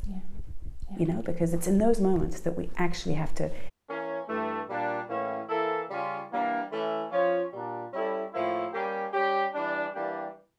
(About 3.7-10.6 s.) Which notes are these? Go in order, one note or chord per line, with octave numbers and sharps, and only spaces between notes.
E3 A#3 C#4
G2 E3 A3
A#2 G3 A#3 D4
A2 E3 A#3 C#4
E3 A#3 E4 A4
C#3 G3 C#4 F4
E3 G3 A#3 D4
E3 A3 C#4 E4
F3 C#4 F4 C#5
A#2 G3 D4
G3 C#4 E4 A4
A2 F3 A#3 E4
G3 A#3 C#4 G4
G3 C#4 G4
E3 G3 D4
E3 G3 A#3 D4 G4